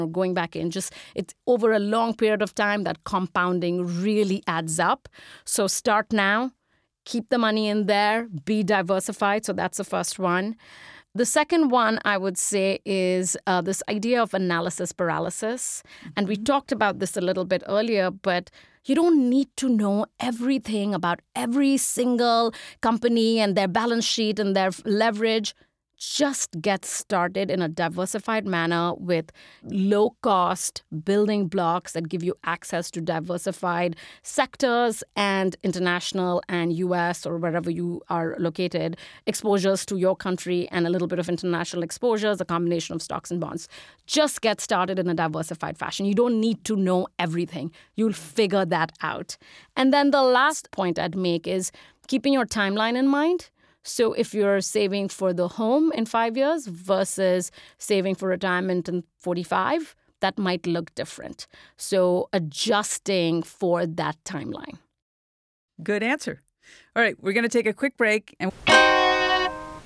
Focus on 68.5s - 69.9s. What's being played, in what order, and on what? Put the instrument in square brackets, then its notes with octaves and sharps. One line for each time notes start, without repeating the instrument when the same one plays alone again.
[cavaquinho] D#4 C5 G5 [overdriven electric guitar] F#4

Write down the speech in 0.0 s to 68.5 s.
or going back in. Just it's over a long period of time that compounding really adds up. So start now, keep the money in there, be diversified. So that's the first one. The second one I would say is uh, this idea of analysis paralysis. And we talked about this a little bit earlier, but you don't need to know everything about every single company and their balance sheet and their leverage. Just get started in a diversified manner with low cost building blocks that give you access to diversified sectors and international and US or wherever you are located, exposures to your country and a little bit of international exposures, a combination of stocks and bonds. Just get started in a diversified fashion. You don't need to know everything, you'll figure that out. And then the last point I'd make is keeping your timeline in mind. So if you're saving for the home in five years versus saving for retirement in 45, that might look different. So adjusting for that timeline. Good answer. All right, we're going to take a quick break and